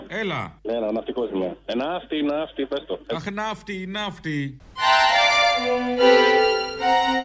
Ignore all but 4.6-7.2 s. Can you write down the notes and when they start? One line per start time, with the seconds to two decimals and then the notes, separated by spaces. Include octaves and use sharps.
4.79 E5 G5 A5 A#5 C6 F#6
5.13 D5 F5 D6 C7
5.58 B3
5.98 C4 G4 A4 B4 B5 F6
6.38 F6
6.79 C4 F#5 A#5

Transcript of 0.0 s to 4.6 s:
Έλα. Ναι, ένα ναυτικός είμαι. Ε, ναύτη, ναύτη, πες το. Αχ, ναύτη, ναύτη.